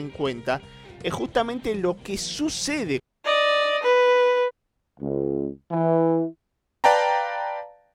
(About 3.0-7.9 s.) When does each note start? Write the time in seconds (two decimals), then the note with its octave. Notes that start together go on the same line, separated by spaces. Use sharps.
3.24 D5 D#5
3.82 B4
5.00 C#2
5.72 E3
6.84 B4 D5 F5 G5 A5 A#5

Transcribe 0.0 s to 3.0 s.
en cuenta, es justamente lo que sucede